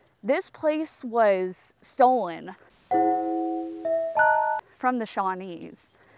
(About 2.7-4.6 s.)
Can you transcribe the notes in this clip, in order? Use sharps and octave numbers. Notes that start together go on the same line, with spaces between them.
E4 G#4 C5 F#5
E5
D#5 A5 A#5 F#6